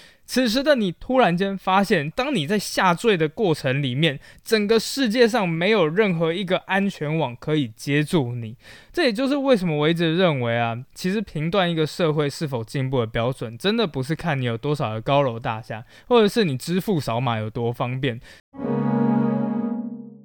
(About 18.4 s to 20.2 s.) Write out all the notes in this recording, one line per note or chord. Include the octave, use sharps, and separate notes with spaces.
C#3 G#3 A#3 B3 C#4